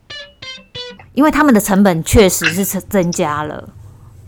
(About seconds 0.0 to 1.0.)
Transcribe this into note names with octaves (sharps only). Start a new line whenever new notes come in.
D5
C5
B4